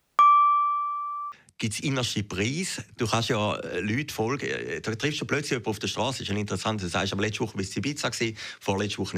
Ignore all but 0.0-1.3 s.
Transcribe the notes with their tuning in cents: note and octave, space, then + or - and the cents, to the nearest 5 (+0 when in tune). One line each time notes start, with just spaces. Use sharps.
D6 -10